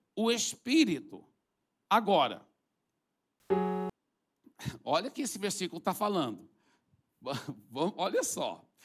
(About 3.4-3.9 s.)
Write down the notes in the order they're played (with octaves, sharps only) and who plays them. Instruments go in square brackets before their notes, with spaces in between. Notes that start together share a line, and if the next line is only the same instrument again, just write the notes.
[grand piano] F#3 G#4